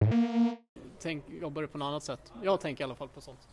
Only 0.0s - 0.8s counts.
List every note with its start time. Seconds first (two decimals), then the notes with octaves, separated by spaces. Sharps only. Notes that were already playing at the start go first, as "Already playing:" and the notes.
0.01 G#2
0.06 A2
0.11 A#3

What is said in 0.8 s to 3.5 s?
tänk, jobbar du på något annat sätt? Jag tänker i alla fall på sånt.